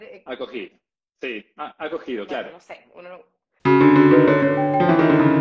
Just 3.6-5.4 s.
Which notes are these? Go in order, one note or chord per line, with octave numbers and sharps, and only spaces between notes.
C#3 F#4
D3 D4
D3 F#4
D#3 B4
D3 C#5
D3 C#5
G5
G5
F3
E3 E5
D#3
E5
D3
C#3 D#4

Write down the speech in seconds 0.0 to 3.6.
Eh, acogido, sí, acogido, claro. No sé, uno no,